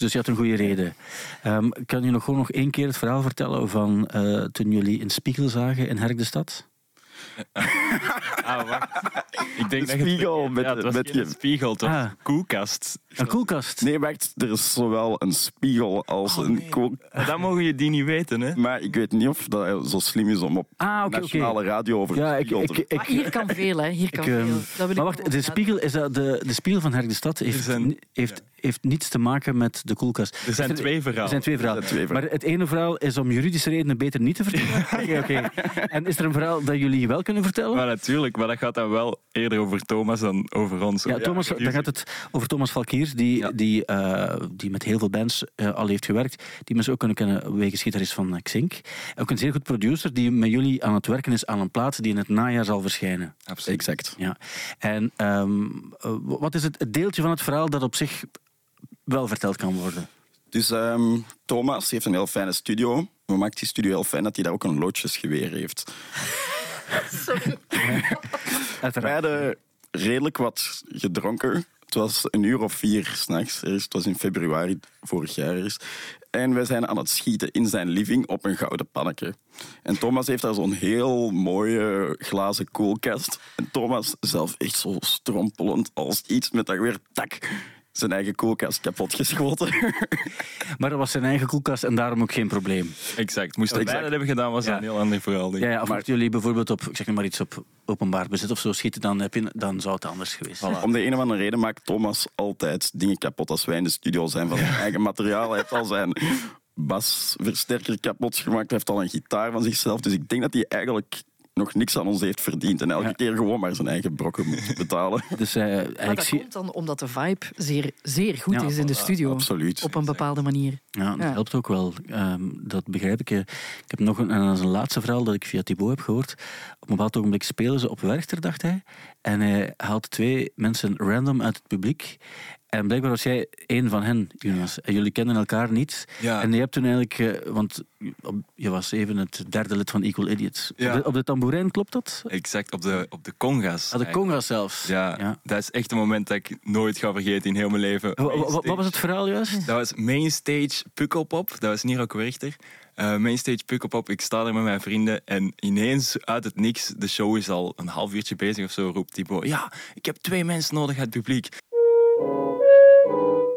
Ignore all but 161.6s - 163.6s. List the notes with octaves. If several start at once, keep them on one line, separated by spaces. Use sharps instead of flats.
A#4
D#2 C#3 G3 B4
C#5
G2 D#3 G#3 B4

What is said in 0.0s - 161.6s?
Dus je had een goede reden. Ehm, kan je nog gewoon nog één keer het verhaal vertellen van eh, toen jullie een spiegel zagen in Herk de Stad? Ah, wacht. Ik denk Een spiegel met- ja, het was met geen je- spiegel, was Ah. een koelkast. Een koelkast. Nee, wacht. Er is zowel een spiegel als een kook. Maar dan mogen je die niet weten, hè? Maar ik weet niet of dat zo slim is om op Ah, nationale radio over Ja, een ik, spiegel ik, te... ik, Maar hier kan veel, hè. Hier kan ik, ehm, veel. Dat ik maar wacht, de spiegel, is dat de, de spiegel van Herk de Stad heeft, zijn- heeft, heeft niets te maken met de koelkast. Er zijn twee verhalen. Er zijn twee verhalen. Er zijn twee verhalen. Maar het ene verhaal is om juridische redenen beter niet te vertellen. Oké, oké. En is er een verhaal dat jullie wel kunnen vertellen? Maar natuurlijk, maar dat gaat dan wel eerder over Thomas dan over ons. Ja, Thomas, dan gaat het over Thomas Valkiers, die, Ja. die, eh, die met heel veel bands eh, al heeft gewerkt. Die mensen ook kunnen kennen wegens gitarist van eh, Xink. Ook een zeer goed producer die met jullie aan het werken is aan een plaat die in het najaar zal verschijnen. Absoluut. Exact. Ja. En ehm, eh, wat is het, het deeltje van het verhaal dat op zich wel verteld kan worden? Dus ehm, Thomas heeft een heel fijne studio. We maken die studio heel fijn dat hij daar ook een loodjesgeweer heeft. Wij Uiteraard. hadden redelijk wat gedronken. Het was een uur of vier s'nachts. Het was in februari vorig jaar eerst. En wij zijn aan het schieten in zijn living op een gouden pannetje. En Thomas heeft daar zo'n heel mooie glazen koelkast. En Thomas zelf echt zo strompelend als iets met dat weer tak zijn eigen koelkast kapot geschoten. Maar dat was zijn eigen koelkast en daarom ook geen probleem. Exact. Moesten wij Exact. dat hebben gedaan, was dat Ja. een heel ander verhaal. denk Ja, ik. ja, of mochten jullie bijvoorbeeld op, ik zeg maar iets, op openbaar bezit of zo schieten, dan, heb je, dan zou het anders geweest zijn. Om de een of andere reden maakt Thomas altijd dingen kapot als wij in de studio zijn van zijn eigen materiaal. Hij heeft al zijn basversterker kapot gemaakt. Hij heeft al een gitaar van zichzelf. Dus ik denk dat hij eigenlijk nog niks aan ons heeft verdiend. En elke Ja. keer gewoon maar zijn eigen brokken moet betalen. Dus eh, Maar dat zie komt dan omdat de vibe zeer, zeer goed Ja, is in de studio. absoluut. Op een bepaalde manier. Ja, dat Ja. helpt ook wel. Ehm, dat begrijp ik. eh. Ik heb nog een, een laatste verhaal dat ik via Thibaut heb gehoord. Op een bepaald ogenblik spelen ze op Werchter, dacht hij. En hij haalt twee mensen random uit het publiek. En blijkbaar was jij één van hen, Jonas. En jullie kenden elkaar niet. Ja. En je hebt toen eigenlijk... eh, want je was even het derde lid van Equal Idiots. Ja. Op, de, op tamboerijn, klopt dat? Exact, op de, op de conga's. Ah, de conga zelfs. Ja, ja. dat is echt een moment dat ik nooit ga vergeten in heel mijn leven. Wa- wa- Wat, was het verhaal juist? Dat was Mainstage Pukkelpop. Dat was Niro Werchter. Eh Mainstage Pukkelpop. Ik sta er met mijn vrienden en ineens uit het niks, de show is al een half uurtje bezig of zo, roept Thibaut. Ja, ik heb twee mensen nodig uit het publiek.